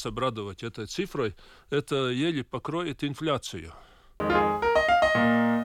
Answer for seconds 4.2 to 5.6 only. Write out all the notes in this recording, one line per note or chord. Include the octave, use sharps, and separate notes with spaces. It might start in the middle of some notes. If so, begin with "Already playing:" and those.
Already playing: F2 D#3 G#3
F4
G#4
A#4
D#5
F5
D#5
A#2 A#3